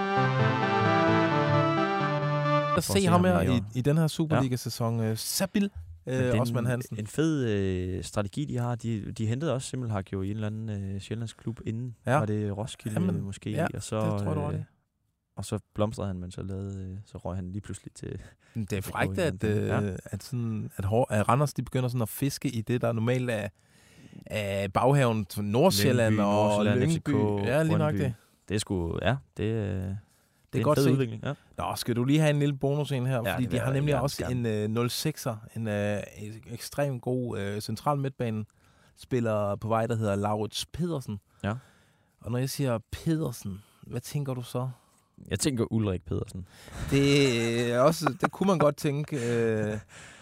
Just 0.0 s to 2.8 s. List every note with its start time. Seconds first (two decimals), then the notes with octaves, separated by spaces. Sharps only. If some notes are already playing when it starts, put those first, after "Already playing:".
Already playing: G3
0.17 C3
0.39 A2
0.62 G3
0.85 E3
1.08 A2
1.31 D3
1.54 E4
1.77 G3
2.00 D3
2.22 D3
2.45 D4